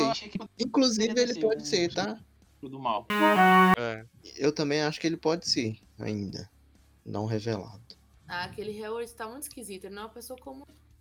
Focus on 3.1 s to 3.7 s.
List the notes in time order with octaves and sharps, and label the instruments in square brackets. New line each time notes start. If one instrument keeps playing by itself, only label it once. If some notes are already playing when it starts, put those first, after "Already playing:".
Already playing: [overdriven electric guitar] G#3
[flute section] D#4
[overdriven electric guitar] F#3 [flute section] F#4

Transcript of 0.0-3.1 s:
Eu Inclusive, ele pode ser, tá? Do mal.